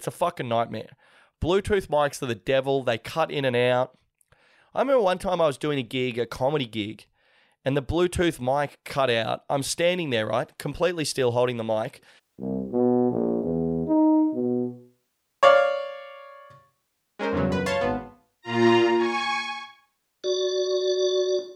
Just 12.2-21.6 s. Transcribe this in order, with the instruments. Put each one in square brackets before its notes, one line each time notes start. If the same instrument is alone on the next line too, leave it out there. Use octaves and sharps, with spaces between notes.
[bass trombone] C2
B2
A#1
E2
D#4
B2
[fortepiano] C#5 D5 F5
[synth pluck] G#3 C#4 A#4 C5
E2 G2 C#3 F#3
C#2 F#2 B4
C#5 F5 A5 C6
G#1 B3
[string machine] A#2 F4 A#5
G#5 C#6
[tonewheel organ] F#4 D5